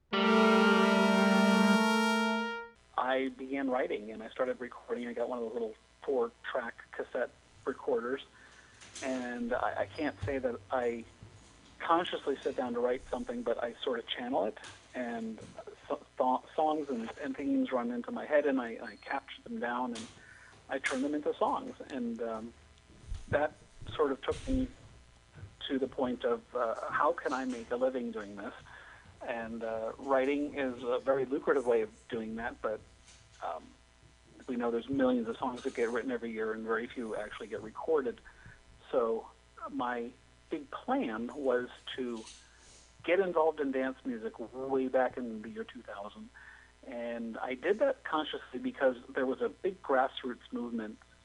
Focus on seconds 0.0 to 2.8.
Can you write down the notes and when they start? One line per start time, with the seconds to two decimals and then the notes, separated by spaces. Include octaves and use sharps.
0.13 G3 A3 A#4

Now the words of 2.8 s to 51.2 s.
I began writing, and I started recording. I got one of those little four-track cassette recorders, and I, I can't say that I consciously sit down to write something, but I sort of channel it, and so, th- songs and, and themes run into my head, and I, I capture them down, and I turn them into songs, and um, that sort of took me to the point of uh, how can I make a living doing this, and uh, writing is a very lucrative way of doing that, but um, we know there's millions of songs that get written every year, and very few actually get recorded. So my big plan was to get involved in dance music way back in the year 2000. And I did that consciously because there was a big grassroots movement